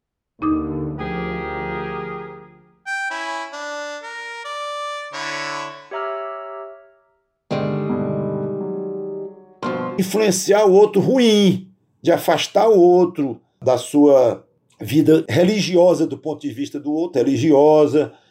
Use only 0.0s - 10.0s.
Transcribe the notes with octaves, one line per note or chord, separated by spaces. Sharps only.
D#2 D3 D#4 D6 D#6
D2 F3 G4 G#4 A#4
G5
C#4 E4
D4
A#4
D5
D3 E4 C#5
G4 C#5 E5 A#5 E6 F6
G2 D3 D#3 G3 G#3
G2 B2 D3
F#3
G2 B2 F3 C6 F6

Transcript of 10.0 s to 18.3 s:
influenciar o outro ruim, de afastar o outro da sua vida religiosa do ponto de vista do outro, religiosa,